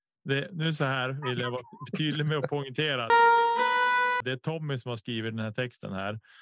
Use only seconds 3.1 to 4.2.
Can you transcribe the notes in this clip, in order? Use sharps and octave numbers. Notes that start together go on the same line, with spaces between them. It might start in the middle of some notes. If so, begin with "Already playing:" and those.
Already playing: A#4
B4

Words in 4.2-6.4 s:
Det är Tommy som har skrivit den här texten här.